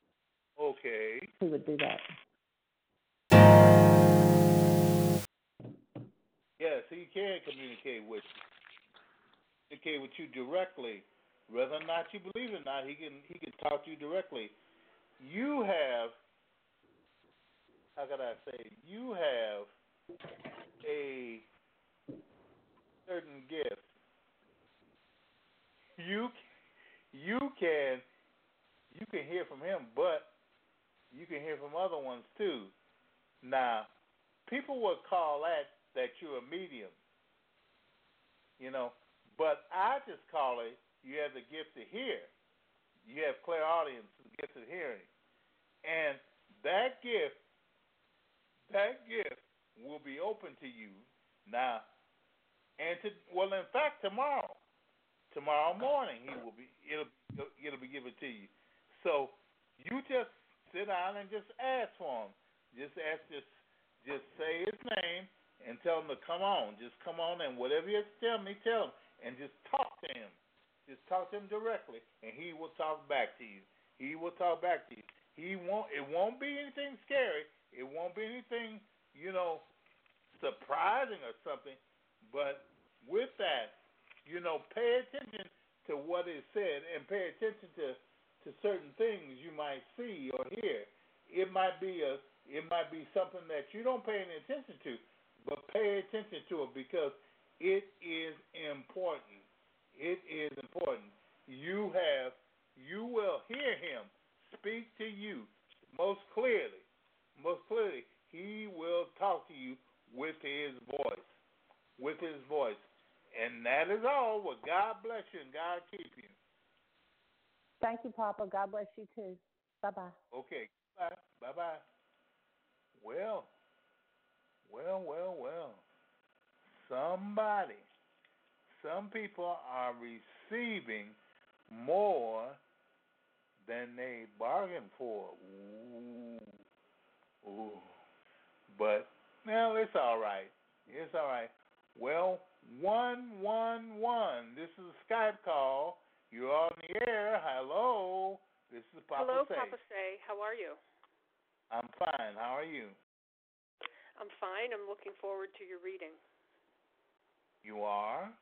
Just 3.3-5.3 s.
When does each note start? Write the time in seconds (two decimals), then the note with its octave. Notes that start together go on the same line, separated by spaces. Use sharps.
3.31 G#2 D#3 F3 A#3